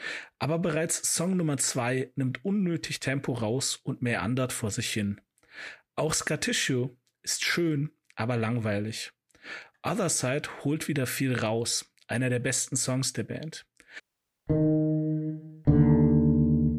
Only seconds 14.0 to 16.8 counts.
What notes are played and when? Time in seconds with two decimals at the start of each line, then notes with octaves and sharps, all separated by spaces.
14.50 D#3
15.67 D#2 D3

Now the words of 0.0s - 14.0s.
Aber bereits Song Nummer zwei nimmt unnötig Tempo raus und mehr andert vor sich hin. Auch Scar Tissue ist schön, aber langweilig. Other Side holt wieder viel raus, einer der besten Songs der Band.